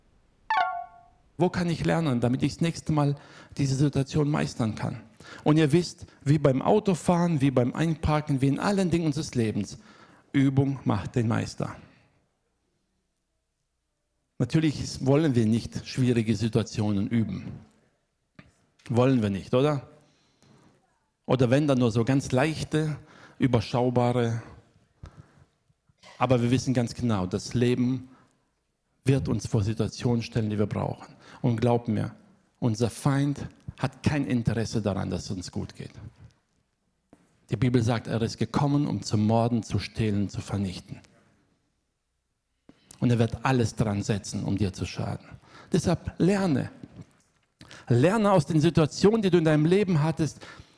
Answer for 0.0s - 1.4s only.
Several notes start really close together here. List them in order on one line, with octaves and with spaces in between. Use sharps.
A5 C#6 F#5 F5